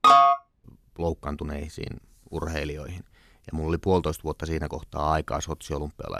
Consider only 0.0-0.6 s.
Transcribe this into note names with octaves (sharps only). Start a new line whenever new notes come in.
F5 C#6 D#6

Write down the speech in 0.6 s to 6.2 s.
loukkaantuneisiin urheilijoihin. Ja mulla oli puolitoista vuotta siinä kohtaa aikaa Sotsi